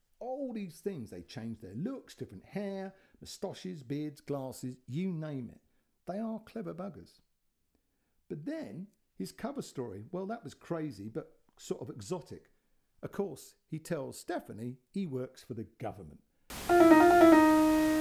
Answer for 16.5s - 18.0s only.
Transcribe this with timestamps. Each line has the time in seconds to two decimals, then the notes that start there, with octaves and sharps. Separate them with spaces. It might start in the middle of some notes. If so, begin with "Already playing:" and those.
16.69 F4
16.80 E4
16.91 D#4
17.00 F4
17.10 F4
17.21 E4
17.32 D#4